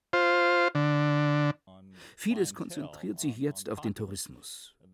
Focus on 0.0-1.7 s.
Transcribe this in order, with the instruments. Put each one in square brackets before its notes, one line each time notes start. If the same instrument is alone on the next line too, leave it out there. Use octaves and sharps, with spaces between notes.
[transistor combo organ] F4 C5
D3